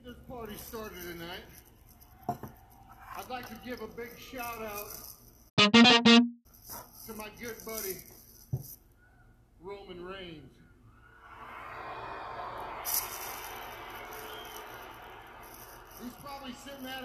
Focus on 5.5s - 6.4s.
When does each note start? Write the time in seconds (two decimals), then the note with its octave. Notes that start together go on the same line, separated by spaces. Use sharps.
5.59 G#3
5.74 A#3
5.84 B3
5.90 A#3
6.06 A#3